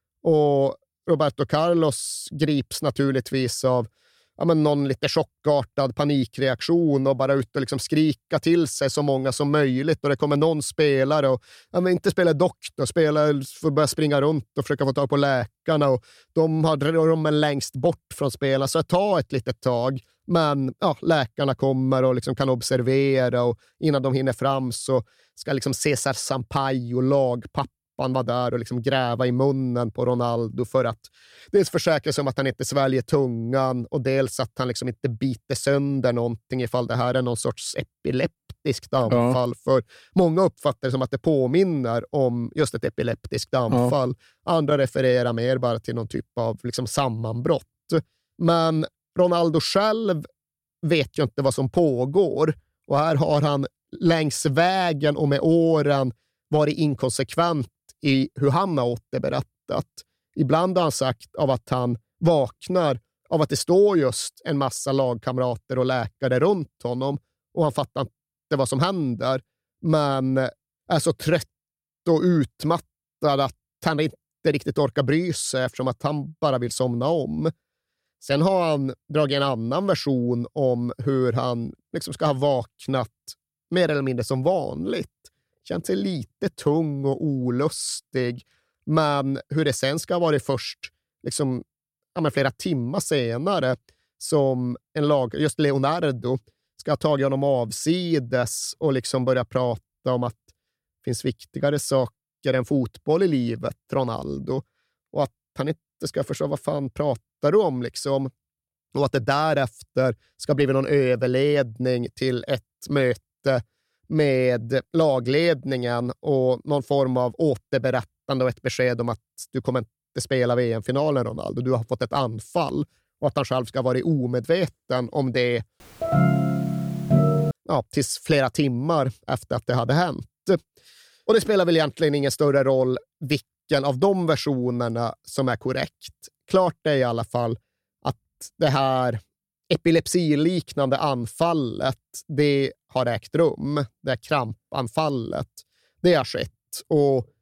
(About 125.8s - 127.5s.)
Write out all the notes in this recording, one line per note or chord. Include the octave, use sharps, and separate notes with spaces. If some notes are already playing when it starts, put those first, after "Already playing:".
E5
C#3 F3 G#3 F5
D3 F#3 A#3 E5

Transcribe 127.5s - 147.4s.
ja, tills flera timmar efter att det hade hänt. Och det spelar väl egentligen ingen större roll vilken av de versionerna som är korrekt. Klart är i alla fall det här epilepsiliknande anfallet, det har ägt rum. Det här krampanfallet, det har skett. Och